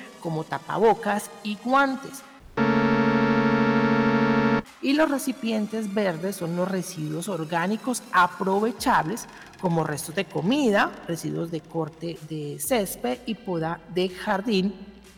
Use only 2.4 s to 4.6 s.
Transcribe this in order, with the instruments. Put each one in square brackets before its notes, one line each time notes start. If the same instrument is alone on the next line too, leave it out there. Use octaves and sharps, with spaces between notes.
[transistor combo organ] C#3 A3 A#3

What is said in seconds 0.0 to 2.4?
como tapabocas y guantes